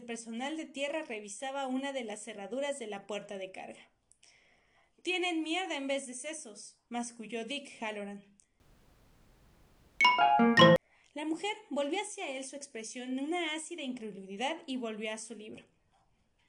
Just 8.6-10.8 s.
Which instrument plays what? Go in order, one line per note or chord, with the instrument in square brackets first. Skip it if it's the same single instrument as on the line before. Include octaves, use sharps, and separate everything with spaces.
[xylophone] B5 C#7
[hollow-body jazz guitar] F5 G#5
A#3
[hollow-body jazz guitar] A2 E3 F3 [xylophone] C5 C6 A#6